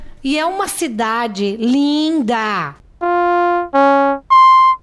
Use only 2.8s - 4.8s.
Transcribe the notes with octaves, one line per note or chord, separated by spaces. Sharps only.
F4
C#4
C6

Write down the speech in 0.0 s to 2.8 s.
E é uma cidade linda.